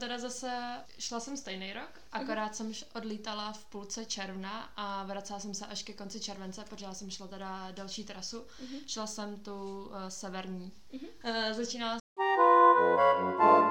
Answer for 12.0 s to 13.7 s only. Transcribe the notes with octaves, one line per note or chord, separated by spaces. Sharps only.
G4 A#5
F4 B4
F2 B4
C#5 F5 B5
F#2
G2 G#3 A3 F4 F5 A5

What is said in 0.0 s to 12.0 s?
teda zase, šla jsem stejný rok, akorát jsem odlítala v půlce června a vracela jsem se až ke konci července, protože já jsem šla teda další trasu. Uh-huh. Šla jsem tu uh, severní. Uh-huh. Uh, začínala